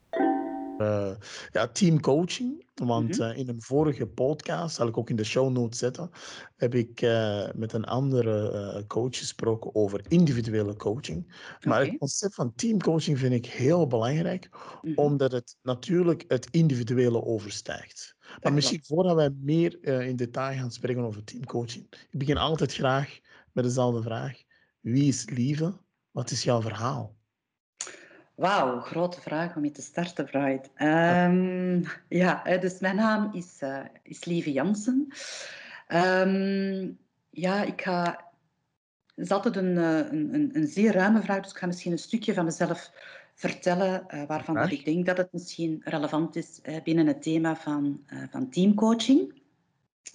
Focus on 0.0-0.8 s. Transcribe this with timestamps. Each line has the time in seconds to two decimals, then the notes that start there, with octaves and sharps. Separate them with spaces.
0.13 E5
0.16 F#4
0.19 C#4
0.22 E4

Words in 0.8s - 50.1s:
uh, ja, teamcoaching. Want uh, in een vorige podcast, zal ik ook in de show notes zetten, heb ik met een andere coach gesproken over individuele coaching. Maar het concept van teamcoaching vind ik heel belangrijk, mm -hmm. omdat het natuurlijk het individuele overstijgt. Maar misschien voordat wij meer in detail gaan spreken over teamcoaching, ik begin altijd graag met dezelfde vraag. Wie is Lieve? Wat is jouw verhaal? Wauw, grote vraag om mee te starten, Bright. Um, ja, dus mijn naam is, uh, is Lieve Jansen. Um, ja, ik ga... Het is altijd een, een, een, zeer ruime vraag, dus ik ga misschien een stukje van mezelf vertellen, uh, waarvan dat ik denk dat het misschien relevant is uh, binnen het thema van, van teamcoaching.